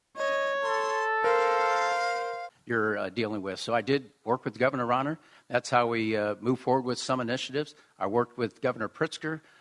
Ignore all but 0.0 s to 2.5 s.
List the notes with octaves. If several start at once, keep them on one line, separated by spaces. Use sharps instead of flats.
C#5 D#5
A4 C6
A#4 C5 F5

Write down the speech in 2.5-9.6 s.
you're uh, dealing with. So I did work with Governor Rauner. That's how we uh, move forward with some initiatives. I worked with Governor Pritzker.